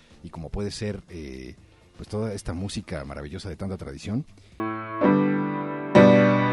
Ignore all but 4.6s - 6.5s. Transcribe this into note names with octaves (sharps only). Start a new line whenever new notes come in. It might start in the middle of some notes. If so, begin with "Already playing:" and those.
Already playing: A2 A3
D3 G3 B3 D4
B2 G3 B3 D4